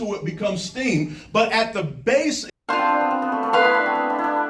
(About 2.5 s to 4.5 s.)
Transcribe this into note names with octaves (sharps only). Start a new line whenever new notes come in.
D4 F4 C5 F5
C4
D4
B3
C4
B3
A3
A3
B3 B4 F5 C6
E4
D4
C4
B3
D4
E4
D4